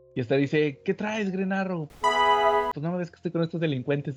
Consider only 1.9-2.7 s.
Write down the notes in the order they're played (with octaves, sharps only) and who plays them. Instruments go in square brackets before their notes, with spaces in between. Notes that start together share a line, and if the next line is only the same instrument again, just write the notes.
[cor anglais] B3 [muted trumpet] G#4 [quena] E5 [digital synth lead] B5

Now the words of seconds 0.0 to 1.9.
Y hasta dice, ¿qué traes, Green Arrow?